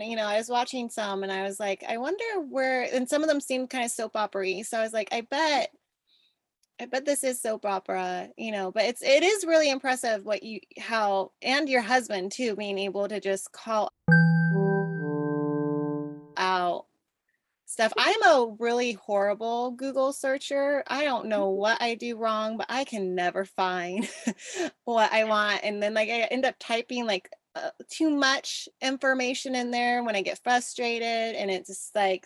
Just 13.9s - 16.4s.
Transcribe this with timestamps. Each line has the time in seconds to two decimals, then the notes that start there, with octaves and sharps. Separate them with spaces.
14.08 E3 G6
14.52 G3
14.95 D3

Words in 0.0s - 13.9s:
you know, I was watching some and I was like, I wonder where, and some of them seemed kind of soap opera So I was like, I bet. I bet this is soap opera, you know, but it's it is really impressive what you how and your husband too being able to just call